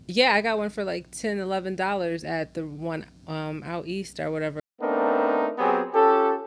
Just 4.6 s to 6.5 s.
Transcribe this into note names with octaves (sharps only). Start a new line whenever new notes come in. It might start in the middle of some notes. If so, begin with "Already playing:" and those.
A3 B3 C4 D4 D#4 A#4
F#3 B3 C4 G4 G#4
C#4 F4 G4 A4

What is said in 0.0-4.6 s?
Yeah, I got one for like 10 11 dollars at the one um out east or whatever